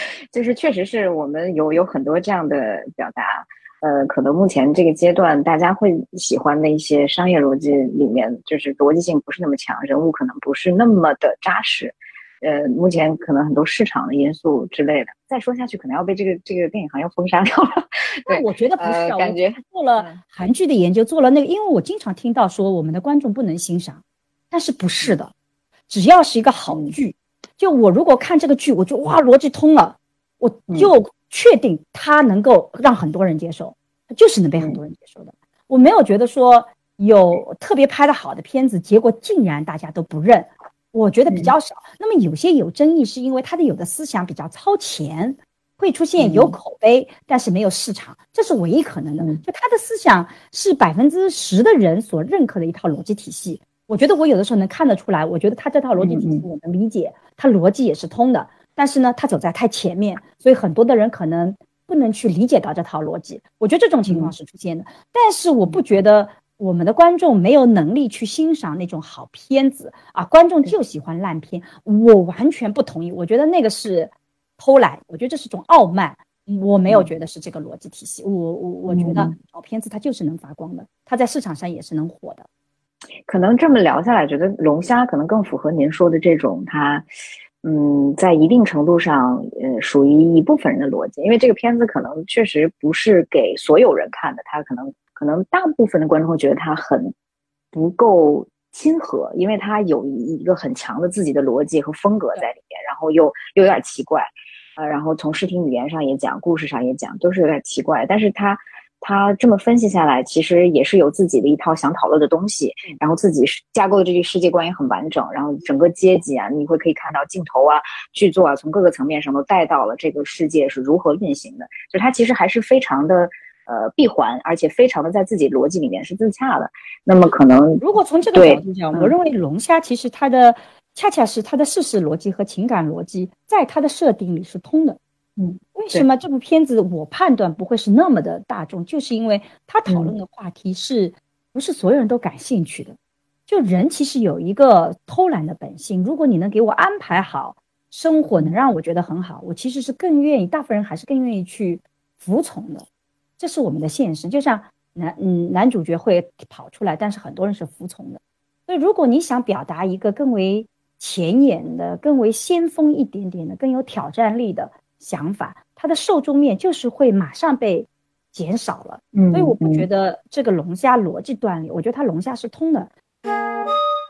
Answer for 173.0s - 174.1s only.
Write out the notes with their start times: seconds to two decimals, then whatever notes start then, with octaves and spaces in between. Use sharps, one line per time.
173.25 A#3 G#4
173.66 D5 D#6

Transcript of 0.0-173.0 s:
就是确实是我们有有很多这样的表达，呃，可能目前这个阶段大家会喜欢的一些商业逻辑里面，就是逻辑性不是那么强，人物可能不是那么的扎实。呃，目前可能很多市场的因素之类的，再说下去可能要被这个这个电影行业封杀掉了。那，我觉得不是，感觉做了韩剧的研究，做了那个，因为我经常听到说我们的观众不能欣赏，但是不是的，只要是一个好剧，就我如果看这个剧，我就哇逻辑通了，我就确定它能够让很多人接受，它就是能被很多人接受的。我没有觉得说有特别拍的好的片子，结果竟然大家都不认。我觉得比较少，那么有些有争议，是因为他的有的思想比较超前，会出现有口碑，但是没有市场，这是唯一可能的。就他的思想是百分之十的人所认可的一套逻辑体系，我觉得我有的时候能看得出来，我觉得他这套逻辑体系我能理解，他逻辑也是通的，但是呢，他走在太前面，所以很多的人可能不能去理解到这套逻辑。我觉得这种情况是出现的，但是我不觉得我们的观众没有能力去欣赏那种好片子啊，观众就喜欢烂片，我完全不同意。我觉得那个是偷懒，我觉得这是种傲慢。我没有觉得是这个逻辑体系，我我我觉得好片子它就是能发光的，它在市场上也是能火的。可能这么聊下来，觉得龙虾可能更符合您说的这种，它嗯，在一定程度上，呃，属于一部分人的逻辑，因为这个片子可能确实不是给所有人看的，它可能可能大部分的观众会觉得他很不够亲和，因为他有一个很强的自己的逻辑和风格在里面，然后又又有点奇怪。呃，然后从视听语言上也讲，故事上也讲，都是有点奇怪。但是他他这么分析下来，其实也是有自己的一套想讨论的东西，然后自己架构的这个世界观也很完整。然后整个阶级啊，你会可以看到镜头啊、剧作啊，从各个层面上都带到了这个世界是如何运行的。就他其实还是非常的呃闭环，而且非常的在自己逻辑里面是自洽的。那么可能如果从这个角度讲，我认为龙虾其实它的。恰恰是它的事实逻辑和情感逻辑，在它的设定里是通的。嗯，为什么这部片子我判断不会是那么的大众？就是因为他讨论的话题是不是所有人都感兴趣的？就人其实有一个偷懒的本性。如果你能给我安排好生活，能让我觉得很好，我其实是更愿意。大部分人还是更愿意去服从的，这是我们的现实。就像男嗯男主角会跑出来，但是很多人是服从的。所以如果你想表达一个更为前沿的、更为先锋一点点的、更有挑战力的想法，它的受众面就是会马上被减少了。嗯，所以我不觉得这个龙虾逻辑断裂，我觉得它龙虾是通的。